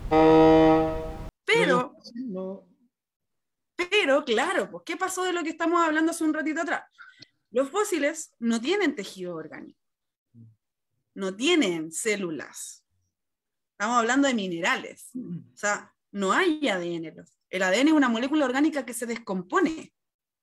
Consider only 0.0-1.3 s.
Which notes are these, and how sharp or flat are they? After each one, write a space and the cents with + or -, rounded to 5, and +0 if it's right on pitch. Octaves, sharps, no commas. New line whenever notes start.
D#3 +40